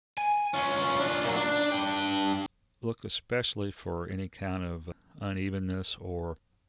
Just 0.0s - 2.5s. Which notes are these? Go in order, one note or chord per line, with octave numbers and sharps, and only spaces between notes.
G#5
C#4 F4
D4 F4
A#2 F#3
D4
D4 G5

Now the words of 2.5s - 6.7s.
Look especially for any kind of unevenness or